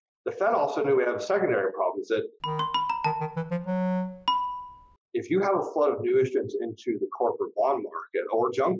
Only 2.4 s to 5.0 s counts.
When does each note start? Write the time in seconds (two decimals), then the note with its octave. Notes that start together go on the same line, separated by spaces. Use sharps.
2.43 D#3 B5
2.59 C6
2.74 B5
2.90 A#5
3.04 D#3 A5
3.20 D#3
3.36 E3
3.51 F3
3.67 F#3
4.28 B5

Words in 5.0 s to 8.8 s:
if you have a flood of new issuance into the corporate bond market or junk